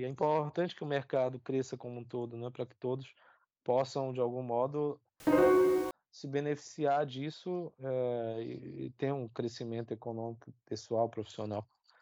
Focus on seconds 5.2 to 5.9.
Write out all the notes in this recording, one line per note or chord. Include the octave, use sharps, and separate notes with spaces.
D#4
C5
F#4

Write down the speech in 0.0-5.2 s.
E é importante que o mercado cresça como um todo, né? Para que todos possam, de algum modo,